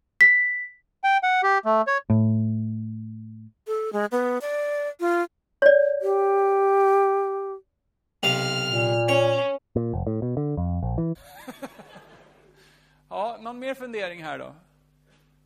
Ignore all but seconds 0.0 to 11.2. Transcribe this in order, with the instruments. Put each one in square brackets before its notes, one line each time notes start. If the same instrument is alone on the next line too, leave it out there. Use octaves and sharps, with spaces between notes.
[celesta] B6
[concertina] G5
F#5
G4
A3
C#5
[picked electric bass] A2
[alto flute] A4
G#3
B3
D5
F4
[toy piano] C#5 D5
[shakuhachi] G4
[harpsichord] B1 C3 F5 [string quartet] F6
[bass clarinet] A#2
[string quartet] C#4 [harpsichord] C#5
[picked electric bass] A#2
F1
A2
B2
D3
F2
A#1
E3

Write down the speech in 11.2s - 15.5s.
Okay? ja, någon mer fundering här då?